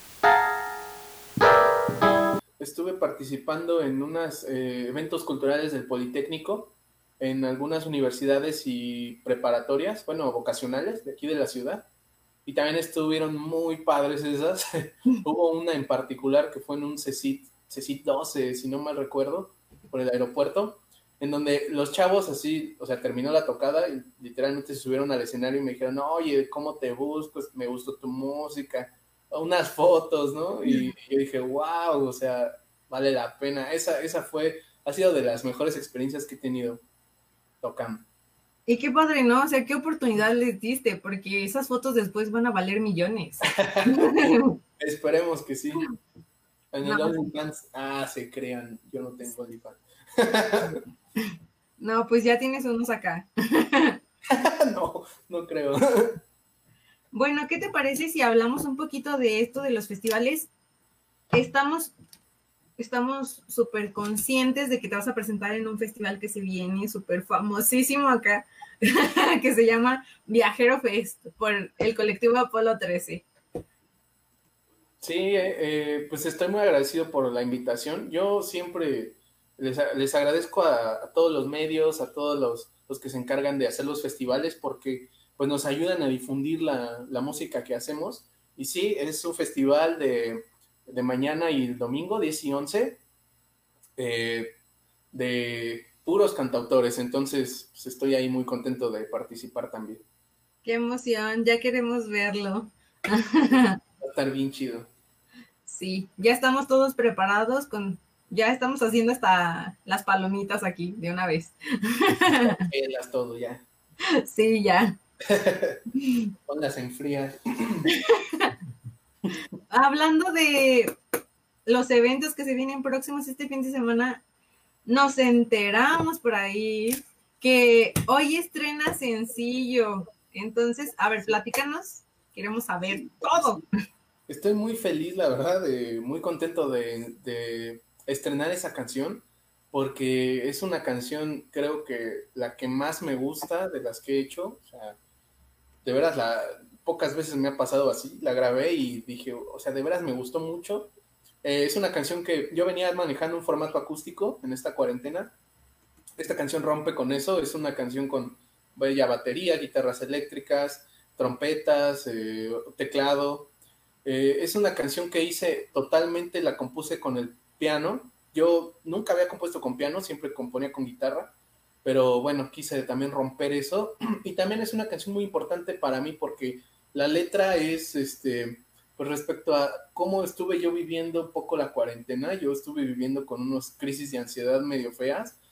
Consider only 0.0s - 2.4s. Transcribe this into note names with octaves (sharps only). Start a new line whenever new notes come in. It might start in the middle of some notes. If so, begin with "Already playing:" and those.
G#4 F5 F#5 A5 A#5
G#4 A#4 B4 D5 E5 G5
G3 E4 G#4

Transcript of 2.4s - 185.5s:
estuve participando en unos eh, eventos culturales del Politécnico, en algunas universidades y preparatorias, bueno, vocacionales de aquí de la ciudad. Y también estuvieron muy padres esas. Hubo una en particular que fue en un CECIT, CECIT 12, si no mal recuerdo, por el aeropuerto, en donde los chavos así, o sea, terminó la tocada y literalmente se subieron al escenario y me dijeron, oye, ¿cómo te busco? Me gustó tu música, unas fotos, ¿no? Y yo dije, wow, o sea, vale la pena. Esa, esa fue, ha sido de las mejores experiencias que he tenido tocando. Y qué padre, ¿no? O sea, qué oportunidad les diste, porque esas fotos después van a valer millones. Esperemos que sí. En el OnlyFans, ah, se crean, yo no tengo OnlyFans. no, pues ya tienes unos acá. no, no creo. Bueno, ¿qué te parece si hablamos un poquito de esto de los festivales? Estamos estamos súper conscientes de que te vas a presentar en un festival que se viene súper famosísimo acá, que se llama Viajero Fest, por el colectivo Apolo 13. Sí, eh, eh, pues estoy muy agradecido por la invitación. Yo siempre les, agradezco a, todos los medios, a todos los, los, que se encargan de hacer los festivales, porque pues nos ayudan a difundir la, la música que hacemos. Y sí, es un festival de, de mañana y el domingo, 10 y 11, eh, de puros cantautores. Entonces, pues, estoy ahí muy contento de participar también. Qué emoción, ya queremos verlo. Va a estar bien chido. Sí, ya estamos todos preparados con, ya estamos haciendo hasta las palomitas aquí de una vez. Las todo ya. Sí, ya. Ponlas en fría. Hablando de los eventos que se vienen próximos este fin de semana, nos enteramos por ahí que hoy estrena sencillo. Entonces, a ver, platícanos. Queremos saber todo. Estoy muy feliz, la verdad, muy contento de, de, estrenar esa canción, porque es una canción, creo que la que más me gusta de las que he hecho. O sea, de veras, la, pocas veces me ha pasado así. La grabé y dije, o sea, de veras me gustó mucho. Eh, es una canción que yo venía manejando un formato acústico en esta cuarentena. Esta canción rompe con eso. Es una canción con bella batería, guitarras eléctricas, trompetas, eh, teclado. Eh, es una canción que hice totalmente, la compuse con el piano. Yo nunca había compuesto con piano, siempre componía con guitarra pero bueno, quise también romper eso. Y también es una canción muy importante para mí porque la letra es, este, pues respecto a cómo estuve yo viviendo un poco la cuarentena, yo estuve viviendo con unos crisis de ansiedad medio feas,